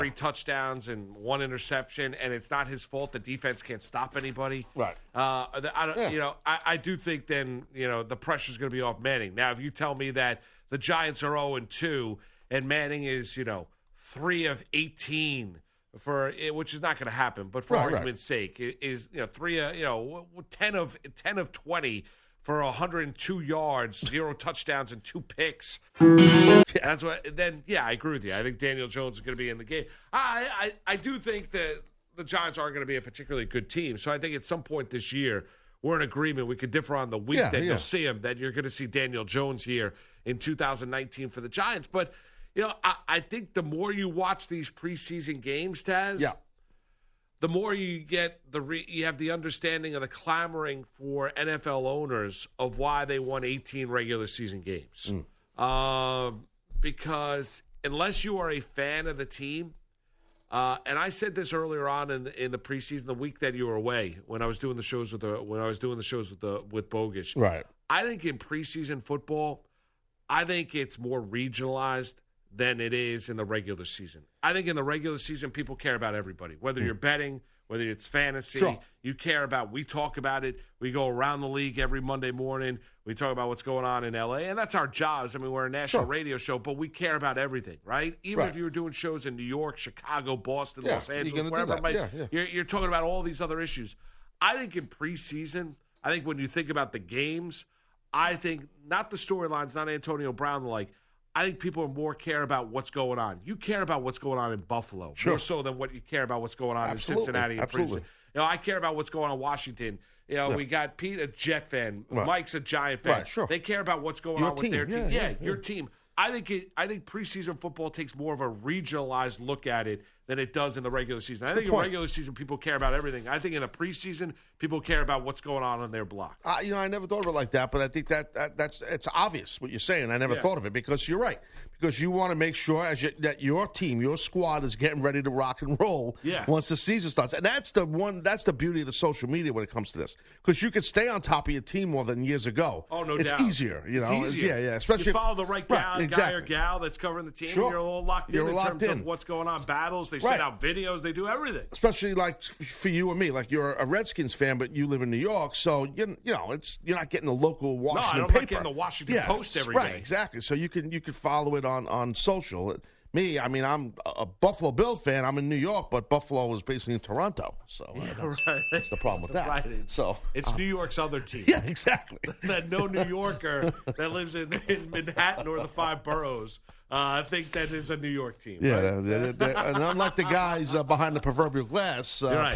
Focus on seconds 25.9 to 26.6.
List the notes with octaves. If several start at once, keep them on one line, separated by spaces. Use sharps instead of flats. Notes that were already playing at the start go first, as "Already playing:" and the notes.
E3
F#3
E3
F#3
G#3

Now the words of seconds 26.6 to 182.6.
That's what. Then, yeah, I agree with you. I think Daniel Jones is going to be in the game. I, I, I do think that the Giants are going to be a particularly good team. So I think at some point this year, we're in agreement. We could differ on the week Yeah, that yeah. you'll see him. That you're going to see Daniel Jones here in 2019 for the Giants. But you know, I, I think the more you watch these preseason games, Taz, yeah. The more you get the re- you have the understanding of the clamoring for NFL owners of why they won 18 regular season games. Um, because unless you are a fan of the team, uh, and I said this earlier on in the, in the preseason, the week that you were away, when I was doing the shows with the when I was doing the shows with the with Bogish. Right. I think in preseason football, I think it's more regionalized than it is in the regular season. I think in the regular season, people care about everybody, whether you're betting, whether it's fantasy. Sure. You care about. We talk about it. We go around the league every Monday morning. We talk about what's going on in LA, and that's our jobs. I mean, we're a national Sure. radio show, but we care about everything, right? Even Right. if you were doing shows in New York, Chicago, Boston, Yeah, Los Angeles, wherever might, Yeah, yeah. You're, you're talking about all these other issues. I think in preseason, I think when you think about the games, I think not the storylines, not Antonio Brown, like. I think people are more care about what's going on. You care about what's going on in Buffalo Sure. more so than what you care about what's going on Absolutely. in Cincinnati. And Absolutely. Princeton. You know, I care about what's going on in Washington. You know, Yeah. we got Pete, a Jet fan. Right. Mike's a Giant fan. Right, sure. They care about what's going Your on with their team. Yeah, Yeah, yeah, your team. I think it. I think preseason football takes more of a regionalized look at it than it does in the regular season. I think in regular season people care about everything. I think in the preseason people care about what's going on on their block. Uh, you know, I never thought of it like that, but I think that, that that's it's obvious what you're saying. I never Yeah. thought of it because you're right. Because you want to make sure as you, that your team, your squad, is getting ready to rock and roll. Yeah. Once the season starts, and that's the one. That's the beauty of the social media when it comes to this, because you can stay on top of your team more than years ago. Oh no it's doubt. easier. You know, it's easier. yeah, yeah. Especially you if- follow the right guy, guy or gal that's covering the team. Sure. And you're all locked in You're in locked terms in. of what's going on. Battles. They Right. send out videos. They do everything. especially like for you and me, like you're a Redskins fan, but you live in New York, so you you know it's you're not getting the local Washington No, I'm not paper. getting the Washington Yeah, Post every right, day. exactly. So you can you can follow it on on social. Me, I mean, I'm a Buffalo Bills fan. I'm in New York, but Buffalo is basically in Toronto, so uh, that's, right. that's the problem with that. Right. It's- So It's New York's other team. yeah, exactly. that no New Yorker that lives in, in Manhattan or the five boroughs uh, think that is a New York team. Yeah, right? they're- they're- they're- and unlike the guys uh, behind the proverbial glass, uh, right.